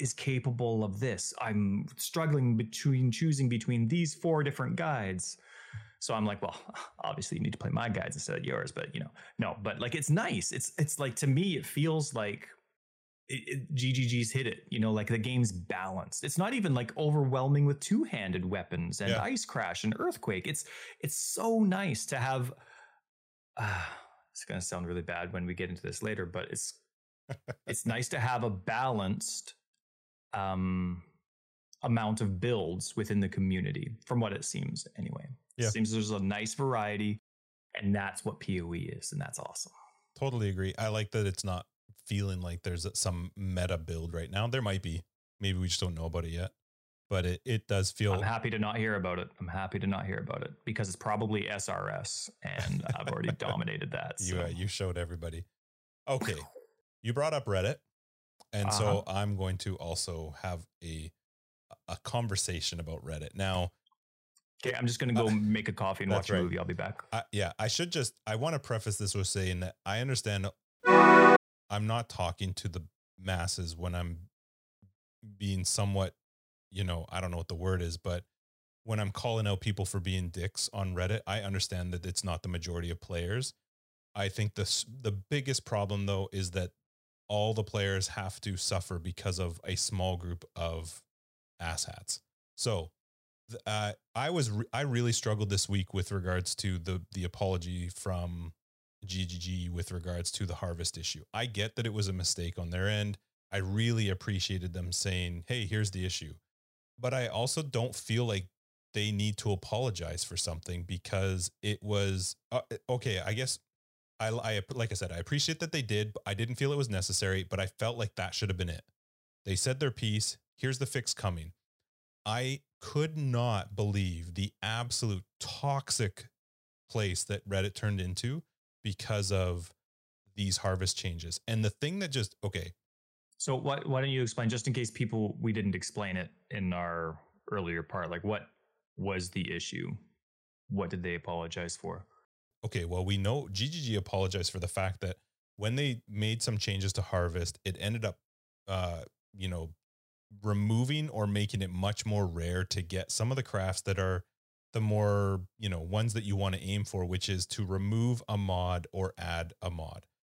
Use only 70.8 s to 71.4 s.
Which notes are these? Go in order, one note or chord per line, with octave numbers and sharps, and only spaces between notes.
E3 G3 B3 F#4 B4